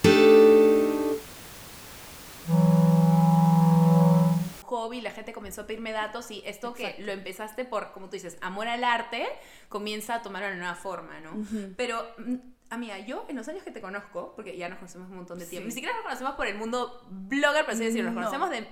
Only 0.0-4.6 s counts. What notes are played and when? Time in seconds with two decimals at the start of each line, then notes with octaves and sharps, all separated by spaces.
0.04 A3 D4 D#4 G4 A4
2.47 E3 F#3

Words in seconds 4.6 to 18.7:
hobby, la gente comenzó a pedirme datos y esto que lo empezaste por, como tú dices, amor al arte, comienza a tomar una nueva forma, ¿no? Pero mm, Amiga, yo en los años que te conozco, porque ya nos conocemos un montón de tiempo, ni siquiera nos conocemos por el mundo blogger, por así decirlo, nos conocemos de